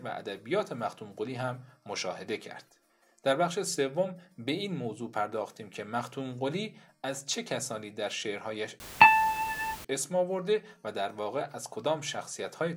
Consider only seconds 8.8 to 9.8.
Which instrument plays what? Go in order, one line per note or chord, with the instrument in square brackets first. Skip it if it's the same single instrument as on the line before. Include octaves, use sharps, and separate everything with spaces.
[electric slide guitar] A5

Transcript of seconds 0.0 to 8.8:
و ادبیات مختوم قلی هم مشاهده کرد. در بخش سوم به این موضوع پرداختیم که مختوم قلی از چه کسانی در شعرهایش